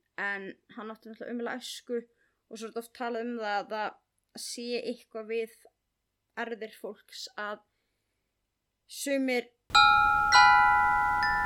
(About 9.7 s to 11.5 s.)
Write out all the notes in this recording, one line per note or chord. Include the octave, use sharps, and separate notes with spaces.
G#5 E6 F6
G#5 B5 F6 F#6 B6
A6